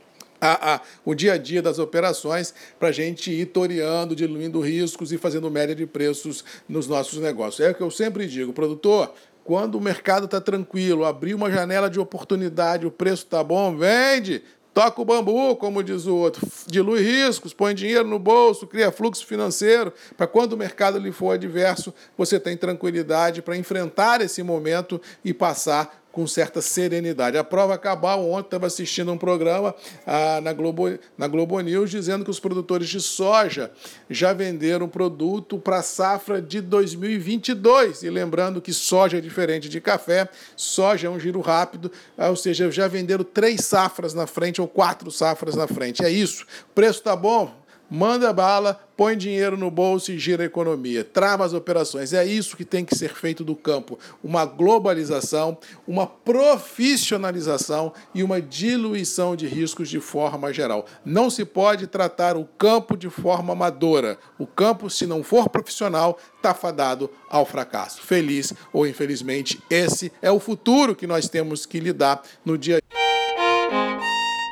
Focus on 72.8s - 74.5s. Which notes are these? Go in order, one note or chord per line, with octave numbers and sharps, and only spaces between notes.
A#4 G5
F4 A#4
G#3 C4
A#5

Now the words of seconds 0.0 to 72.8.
a, a, o dia a dia das operações para a gente ir toreando, diluindo riscos e fazendo média de preços nos nossos negócios. É o que eu sempre digo, produtor, quando o mercado está tranquilo, abrir uma janela de oportunidade, o preço está bom, vende. Toca o bambu, como diz o outro, dilui riscos, põe dinheiro no bolso, cria fluxo financeiro, para quando o mercado lhe for adverso, você tem tranquilidade para enfrentar esse momento e passar com certa serenidade. A prova acabou ontem, estava assistindo um programa ah, na, Globo, na Globo News dizendo que os produtores de soja já venderam produto para a safra de 2022. E lembrando que soja é diferente de café, soja é um giro rápido, ah, ou seja, já venderam três safras na frente ou quatro safras na frente. É isso. O preço está bom? Manda bala, põe dinheiro no bolso e gira a economia, trava as operações. É isso que tem que ser feito do campo: uma globalização, uma profissionalização e uma diluição de riscos de forma geral. Não se pode tratar o campo de forma amadora. O campo, se não for profissional, está fadado ao fracasso. Feliz ou infelizmente, esse é o futuro que nós temos que lidar no dia a